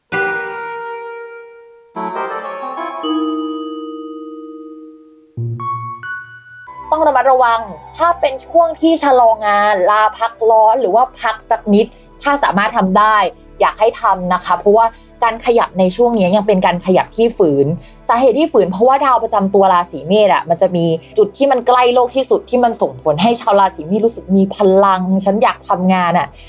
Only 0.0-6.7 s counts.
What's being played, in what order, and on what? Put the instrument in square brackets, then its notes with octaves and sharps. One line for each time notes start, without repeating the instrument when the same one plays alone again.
[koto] G4 B4 [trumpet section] A#4
[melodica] F#3 A3 E4
G4 A#4 C5 D#5
A4 D5
C#5 G#5
C4
E4 F4 G#5 C#6
[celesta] D#4 E4 A#4 D#6 F#7
[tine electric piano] A#2
C#6
F#6